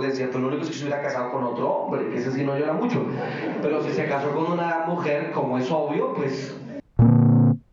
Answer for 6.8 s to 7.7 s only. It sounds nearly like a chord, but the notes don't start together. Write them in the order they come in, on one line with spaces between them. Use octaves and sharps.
A#2 A#3 C4 D3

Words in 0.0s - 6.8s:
le decía, pues lo único es que se hubiera casado con otro hombre, que ese sí no llora mucho. Pero si se casó con una mujer, como es obvio, pues